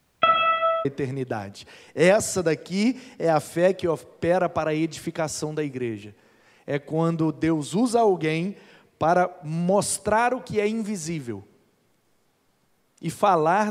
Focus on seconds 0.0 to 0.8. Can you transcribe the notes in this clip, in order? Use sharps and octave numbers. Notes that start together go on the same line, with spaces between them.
E5